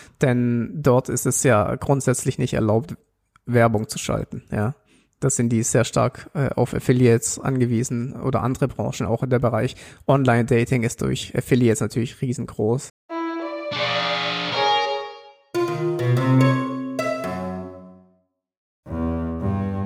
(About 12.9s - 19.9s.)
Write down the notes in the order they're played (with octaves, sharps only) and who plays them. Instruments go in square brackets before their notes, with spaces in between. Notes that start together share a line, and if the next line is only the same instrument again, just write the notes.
[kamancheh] E4
D5
[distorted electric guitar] D4 G#4
[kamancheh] G#4 C#5 [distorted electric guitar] A#4
[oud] F4
D#3
B2
C3
C#5
E5
F#2
[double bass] E2
G2